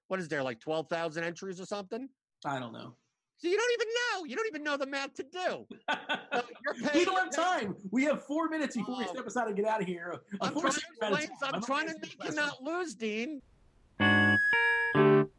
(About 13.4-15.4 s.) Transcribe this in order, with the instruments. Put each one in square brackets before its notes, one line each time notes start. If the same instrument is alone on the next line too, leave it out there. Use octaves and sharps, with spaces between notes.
[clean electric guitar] G#2 D4 F#4 [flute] G#6
[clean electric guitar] A#4
[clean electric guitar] D3 A3 [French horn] G4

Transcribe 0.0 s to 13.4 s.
What is there like 12,000 entries or something? I don't know. So you don't even know. You don't even know the math to do. So we don't have time. We have four minutes before oh. we step aside and get out of here. I'm trying to, explain, I'm trying to make you not lose, Dean.